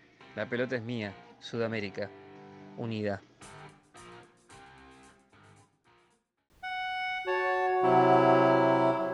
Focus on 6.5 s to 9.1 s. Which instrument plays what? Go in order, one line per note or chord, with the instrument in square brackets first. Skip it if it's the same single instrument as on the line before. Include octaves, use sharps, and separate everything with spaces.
[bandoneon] F#5
[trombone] F#4 [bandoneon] C#5 A5
[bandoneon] C3 F#3 E4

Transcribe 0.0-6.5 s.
La pelota es mía. Sudamérica. Unida.